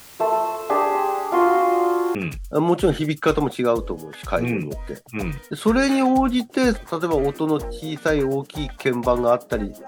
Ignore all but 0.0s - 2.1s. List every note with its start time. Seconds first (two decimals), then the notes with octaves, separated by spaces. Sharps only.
0.20 A3 C5
0.69 D4 G4 G#4 C5
1.32 F4 F#4 C6